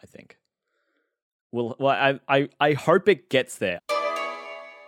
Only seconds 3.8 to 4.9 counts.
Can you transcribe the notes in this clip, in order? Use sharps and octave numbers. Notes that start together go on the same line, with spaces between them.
B3 E4 G#4 D5
C#5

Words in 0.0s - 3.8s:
I think. Well, well, I I I hope it gets there.